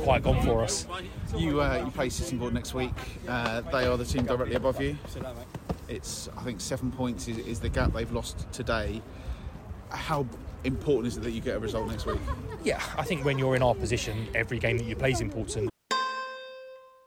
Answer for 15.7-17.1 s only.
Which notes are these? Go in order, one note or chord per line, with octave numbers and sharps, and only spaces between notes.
C5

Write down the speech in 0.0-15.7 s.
quite gone for us. You uh, you play Sittingbourne next week. Uh, they are the team directly above you. It's I think seven points is, is the gap they've lost today. How important is it that you get a result next week? Yeah, I think when you're in our position, every game that you play is important,